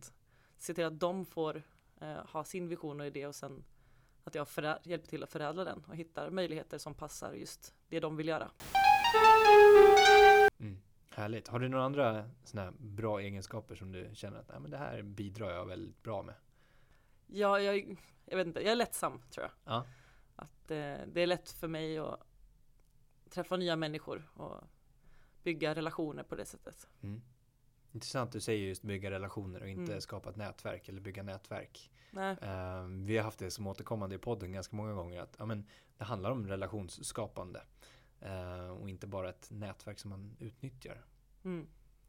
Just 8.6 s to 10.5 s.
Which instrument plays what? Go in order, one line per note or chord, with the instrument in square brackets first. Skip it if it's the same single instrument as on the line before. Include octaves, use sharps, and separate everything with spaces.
[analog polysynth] G5
G#5
A#5
[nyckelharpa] A4
[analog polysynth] A5
[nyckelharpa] G#4 [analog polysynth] G#5
[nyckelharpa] G4
[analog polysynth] F#5
[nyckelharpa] G#4 [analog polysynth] G5